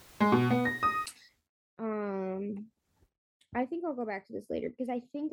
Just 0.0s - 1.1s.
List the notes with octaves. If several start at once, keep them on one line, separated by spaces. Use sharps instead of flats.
G#3
B2
B3
A#6
D#6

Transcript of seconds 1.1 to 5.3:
Um, I think I'll go back to this later because I think